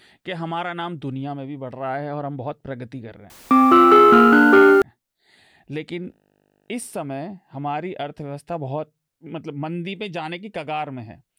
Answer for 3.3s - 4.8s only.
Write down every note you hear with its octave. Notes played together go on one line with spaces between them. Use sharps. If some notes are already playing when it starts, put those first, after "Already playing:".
C4 D6
F4 E6
G#4 E6
A#3 F6
D4 F#6
G4 F6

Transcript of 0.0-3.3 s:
कि हमारा नाम दुनिया में भी बढ़ रहा है और हम बहुत प्रगति कर रहे